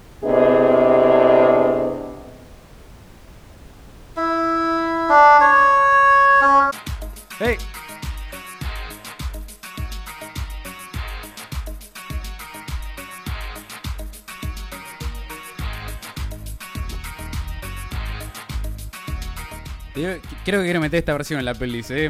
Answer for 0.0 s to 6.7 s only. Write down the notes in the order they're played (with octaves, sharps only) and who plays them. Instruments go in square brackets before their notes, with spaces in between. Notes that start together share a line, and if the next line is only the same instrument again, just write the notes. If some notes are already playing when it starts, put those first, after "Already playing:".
[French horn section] A2 C3 B3 D4 G#4 D#5
[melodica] E4
D4
C#5
C#4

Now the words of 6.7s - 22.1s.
¡Hey! Creo que quiero meter esta versión en la peli, ¿eh?